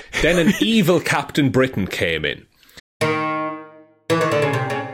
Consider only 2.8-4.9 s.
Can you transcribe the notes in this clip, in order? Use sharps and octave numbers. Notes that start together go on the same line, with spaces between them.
D#3
E3
D#3
D3
C#3
C3
C#3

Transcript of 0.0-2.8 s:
Then an evil Captain Britain came in